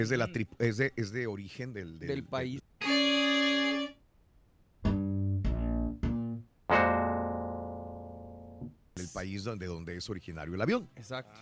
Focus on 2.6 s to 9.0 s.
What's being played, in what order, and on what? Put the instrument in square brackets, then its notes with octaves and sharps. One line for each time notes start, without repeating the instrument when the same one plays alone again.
[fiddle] C#4 D5 [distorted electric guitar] G#4
[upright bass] G2
A#1
A#2
[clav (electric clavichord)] F2 A#2 G#3 F#4 C5